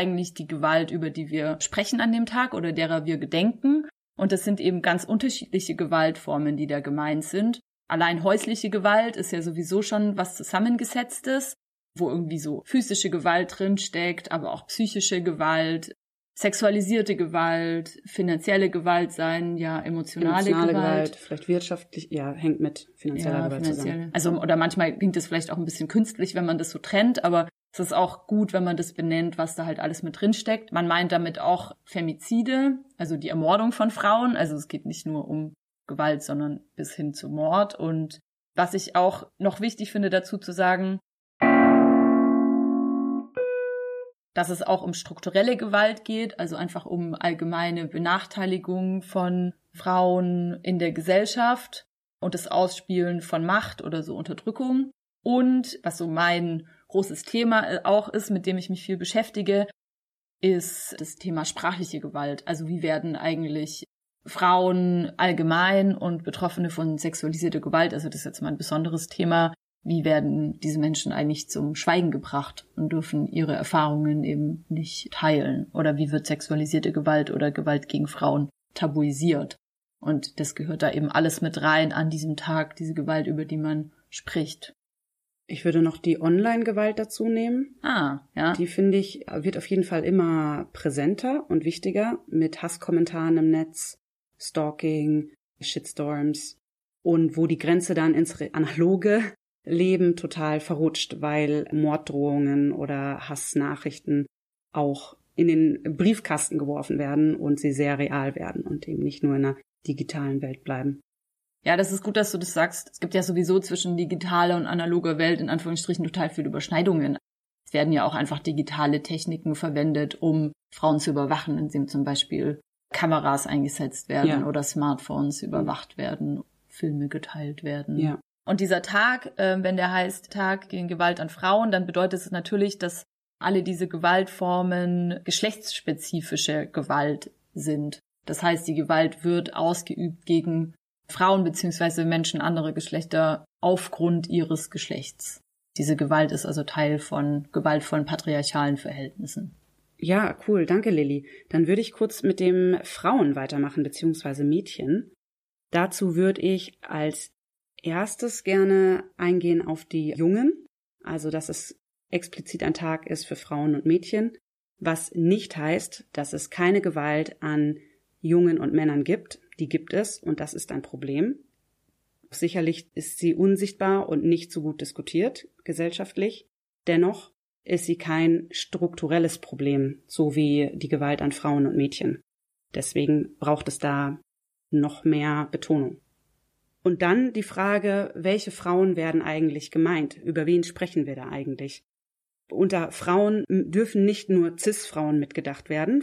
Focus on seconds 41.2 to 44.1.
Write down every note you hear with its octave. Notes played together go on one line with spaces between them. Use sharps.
A#3 C#4 F4 D5 E5 G5
B4